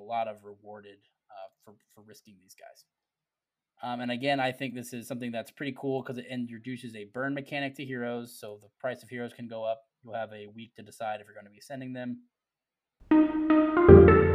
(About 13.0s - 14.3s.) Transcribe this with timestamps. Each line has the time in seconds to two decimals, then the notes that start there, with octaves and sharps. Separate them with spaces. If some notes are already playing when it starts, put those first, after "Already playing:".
13.11 D#4
13.50 D#4
13.77 F4
13.89 F2 D3 G3 A#3 G4
14.08 A4